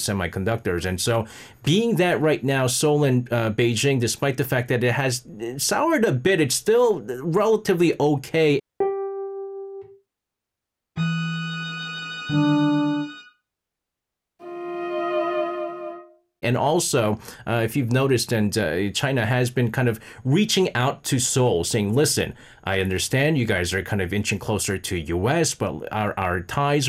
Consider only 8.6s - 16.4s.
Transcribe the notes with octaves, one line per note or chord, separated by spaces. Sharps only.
G4
E3 D#6 F#6
D3 D#3 G3 D4
F4 D#5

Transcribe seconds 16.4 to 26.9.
And also, uh, if you've noticed, and uh, China has been kind of reaching out to Seoul, saying, "Listen." I understand you guys are kind of inching closer to US, but our, our ties